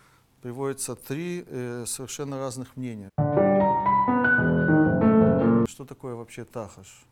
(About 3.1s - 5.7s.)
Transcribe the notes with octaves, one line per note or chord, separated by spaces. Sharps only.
D3
G3
A#5
B5
B3
F#6
E1
D#3
F#1
A3
F#1
A#2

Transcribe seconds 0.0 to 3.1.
приводится три э, совершенно разных мнения.